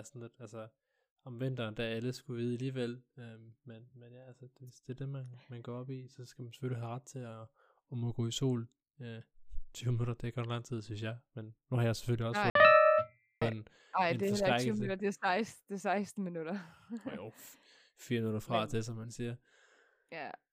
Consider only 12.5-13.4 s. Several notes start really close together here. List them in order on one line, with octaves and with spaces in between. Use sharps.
D5 D#5 E6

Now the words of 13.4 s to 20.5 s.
fået en, Ej, en det er ikke 20 forskrækkelse. minutter, det er 16, det er 16 minutter. jo, f- fire minutter fra Men- til, som man siger. Ja,